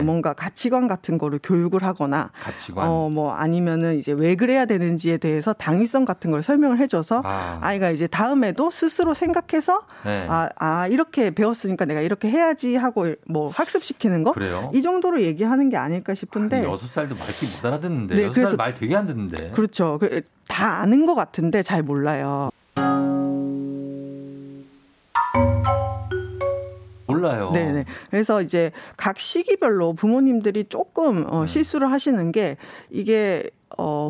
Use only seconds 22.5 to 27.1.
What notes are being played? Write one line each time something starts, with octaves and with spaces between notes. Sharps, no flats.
C#3 F#3 G#4
A#5 B5 C#6 D#6 F6 A6
E2 G#2 B3 C#5 A#5
C#5 F#5 G5 C6 E6
F#4
C#5 C#6